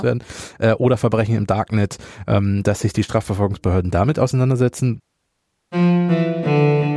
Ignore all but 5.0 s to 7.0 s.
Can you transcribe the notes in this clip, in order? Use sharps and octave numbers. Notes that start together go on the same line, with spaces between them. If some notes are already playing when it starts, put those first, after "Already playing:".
F3
E3
D3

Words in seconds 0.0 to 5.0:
werden, äh, oder Verbrechen im Darknet, ähm, dass sich die Strafverfolgungsbehörden damit auseinandersetzen.